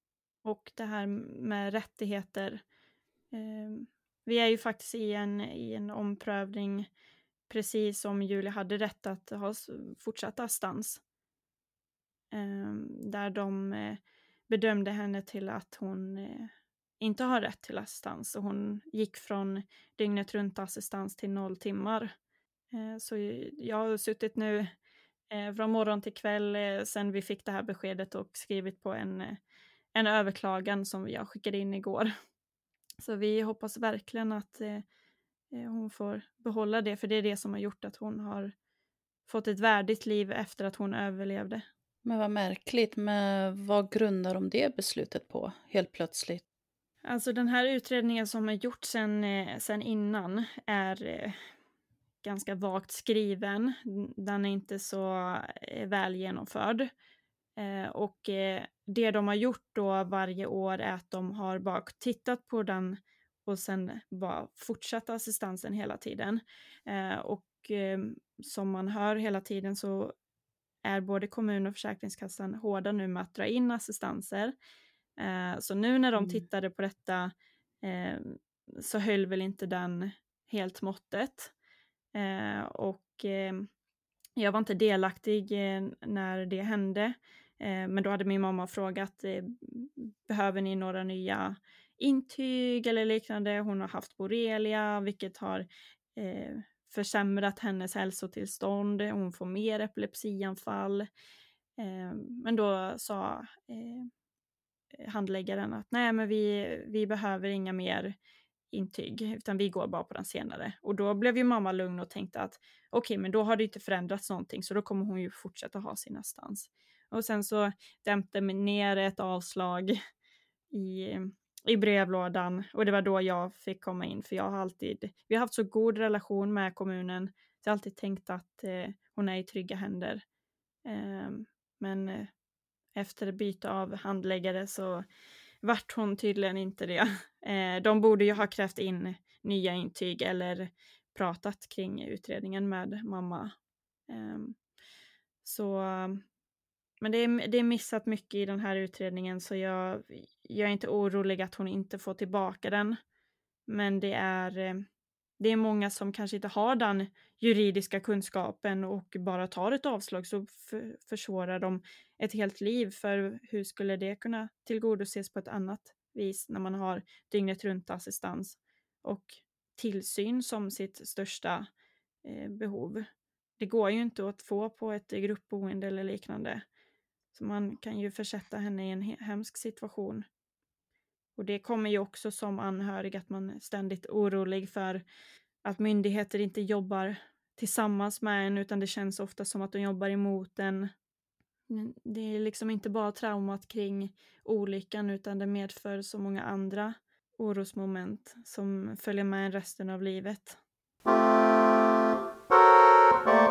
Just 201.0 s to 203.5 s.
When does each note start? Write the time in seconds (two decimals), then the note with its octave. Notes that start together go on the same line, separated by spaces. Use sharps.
201.06 A3 C4 F4 G4
202.51 F#4 A4 A#4 C5 C#5 F#5
203.26 A3 A#3 G4 C5 D5 C#6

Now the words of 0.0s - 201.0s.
Och det här med rättigheter. Vi är ju faktiskt i en, i en omprövning precis som Julia hade rätt att ha fortsatt assistans. Ehm, där de eh, bedömde henne till att hon eh, inte har rätt till assistans och hon gick från dygnet runt assistans till noll timmar. Eh, så jag har suttit nu eh, från morgon till kväll eh, sen vi fick det här beskedet och skrivit på en, eh, en överklagan som jag skickade in igår. Så vi hoppas verkligen att hon får behålla det, för det är det som har gjort att hon har fått ett värdigt liv efter att hon överlevde. Men vad märkligt, men vad grundar de det beslutet på helt plötsligt? Alltså den här utredningen som är gjort sen, eh, sen innan är eh, ganska vagt skriven. Den är inte så eh, väl genomförd. Och det de har gjort då varje år är att de har bara tittat på den och sen bara fortsatt assistansen hela tiden. Och som man hör hela tiden så är både kommun och Försäkringskassan hårda nu med att dra in assistanser. Eh, så nu när de mm. tittade på detta eh, så höll väl inte den helt måttet. Eh, och eh, jag var inte delaktig eh, när det hände, eh, men då hade min mamma frågat behöver ni några nya intyg eller liknande? Hon har haft borrelia, vilket har försämrat hennes hälsotillstånd, hon får mer epilepsianfall. Eh, men då sa eh, handläggaren att nej, men vi, vi behöver inga mer intyg, utan vi går bara på den senare. Och då blev ju mamma lugn och tänkte att okej, okay, men då har det inte förändrats någonting, så då kommer hon ju fortsätta ha sin assistans. Och sen så dämpte ner ett avslag i i brevlådan och det var då jag fick komma in för jag har alltid, vi har haft så god relation med kommunen så jag har alltid tänkt att eh, hon är i trygga händer. Eh, men eh, efter byte av handläggare så vart hon tydligen inte det. Eh, de borde ju ha krävt in nya intyg eller pratat kring utredningen med mamma. Ehm, så men det är, det är missat mycket i den här utredningen så jag, jag är inte orolig att hon inte får tillbaka den. Men det är, eh, det är många som kanske inte har den juridiska kunskapen och bara tar ett avslag så för, försvårar de ett helt liv. För hur skulle det kunna tillgodoses på ett annat vis när man har dygnet runt assistans och tillsyn som sitt största eh, behov. Det går ju inte att få på ett gruppboende eller liknande. Så man kan ju försätta henne i en hemsk situation. Och det kommer ju också som anhörig att man är ständigt orolig för att myndigheter inte jobbar tillsammans med en utan det känns ofta som att de jobbar emot en. Det är liksom inte bara traumat kring olyckan utan det medför så många andra orosmoment som följer med en resten av livet.